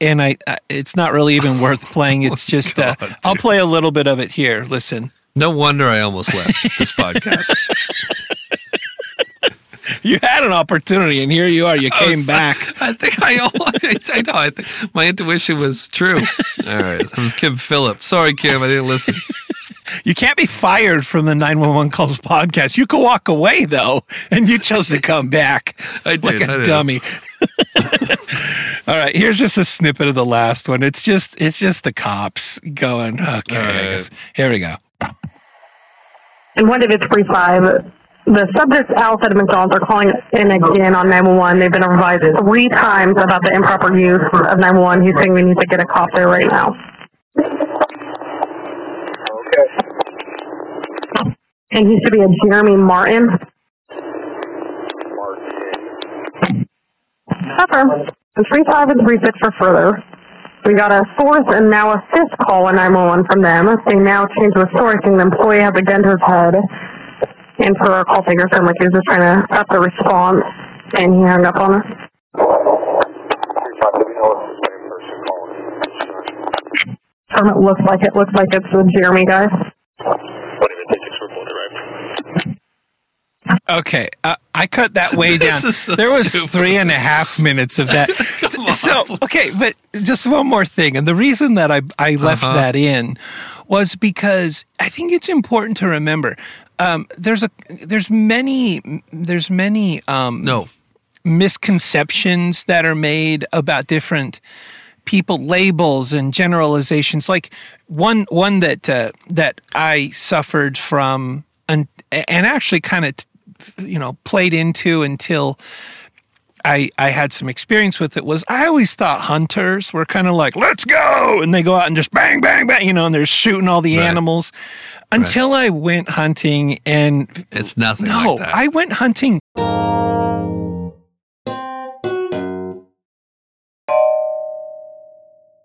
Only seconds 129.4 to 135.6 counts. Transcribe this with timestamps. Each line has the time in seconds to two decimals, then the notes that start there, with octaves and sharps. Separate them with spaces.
129.57 F2 G#2 A#3 A#4
131.47 C4
132.04 F#4
132.32 F#2
133.89 D5 D#5 F#5 A5 C6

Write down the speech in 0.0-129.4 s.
and I uh, it's not really even worth playing. It's just uh, Oh I'll play a little bit of it here. Listen, No wonder I almost left this podcast. you had an opportunity, and here you are. You I came was- back. I think I almost, I know. I think my intuition was true. All right. That was Kim Phillips. Sorry, Kim. I didn't listen. You can't be fired from the 911 calls podcast. You could walk away though, and you chose to come back. I did, like a I did. dummy. All right, here's just a snippet of the last one. It's just it's just the cops going, okay, right. here we go. And one of it's free five. The subjects outside of McDonald's are calling in again on 911. They've been advised three times about the improper use of 911. He's saying we need to get a cop there right now. Okay. And he should be a Jeremy Martin. Confirm. And three five and three six for further. We got a fourth and now a fifth call on 911 from them. They now change the story saying the employee has a his head. And for our call taker, sounded like he was just trying to up the response, and he hung up on us. Um, it looks like it looks like it's the Jeremy guy. Okay, uh, I cut that way down. So there was stupid. three and a half minutes of that. So okay, but just one more thing, and the reason that I I left Uh-huh. that in was because I think it's important to remember. Um, there's a there's many there's many um, No. misconceptions that are made about different people labels and generalizations like one one that uh, that I suffered from and and actually kind of you know played into until I I had some experience with it was I always thought hunters were kind of like let's go and they go out and just bang bang bang you know and they're shooting all the Right. animals until I went hunting and It's nothing no, like that. I went hunting